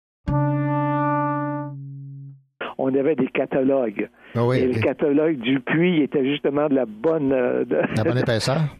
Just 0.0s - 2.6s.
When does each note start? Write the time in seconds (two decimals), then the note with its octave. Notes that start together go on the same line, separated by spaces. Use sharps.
0.28 C#3 D4